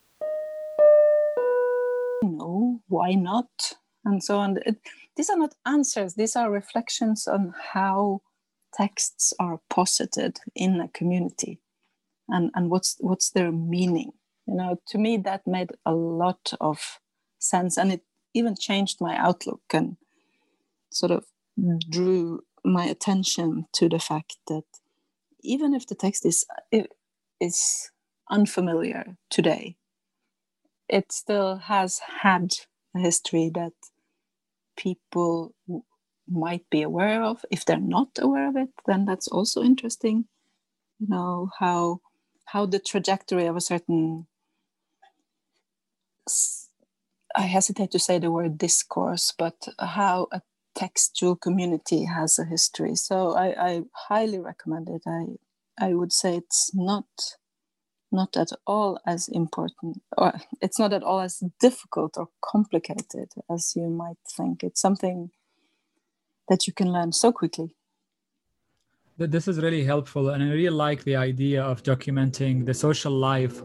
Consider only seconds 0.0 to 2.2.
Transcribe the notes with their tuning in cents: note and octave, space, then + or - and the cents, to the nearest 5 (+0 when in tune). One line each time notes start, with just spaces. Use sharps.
D#5 -15
D5 +30
B4 -5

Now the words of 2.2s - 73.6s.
No. Why not? And so on. It, these are not answers, these are reflections on how texts are posited in a community and, and what's what's their meaning. You know, to me that made a lot of sense and it even changed my outlook and sort of drew my attention to the fact that even if the text is is unfamiliar today, it still has had a history that people might be aware of. If they're not aware of it, then that's also interesting. You know how how the trajectory of a certain I hesitate to say the word discourse, but how a textual community has a history. So I, I highly recommend it. I I would say it's not not at all as important or it's not at all as difficult or complicated as you might think. It's something that you can learn so quickly. This is really helpful, and I really like the idea of documenting the social life